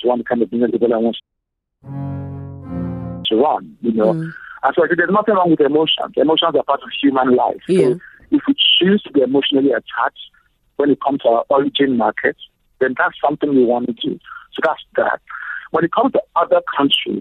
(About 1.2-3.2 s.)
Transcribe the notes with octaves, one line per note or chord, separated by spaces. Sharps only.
F#1 C#3
D#2 A#2 F3 C4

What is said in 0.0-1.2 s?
to run the kind of business that I want